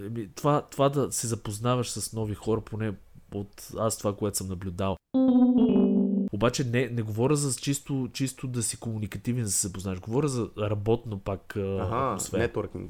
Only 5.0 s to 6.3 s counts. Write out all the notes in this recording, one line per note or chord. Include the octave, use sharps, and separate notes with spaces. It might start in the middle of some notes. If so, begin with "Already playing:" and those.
C4
B3
A3
G3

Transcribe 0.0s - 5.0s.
еми, Това, това да се запознаваш с нови хора, поне от аз това, което съм наблюдал.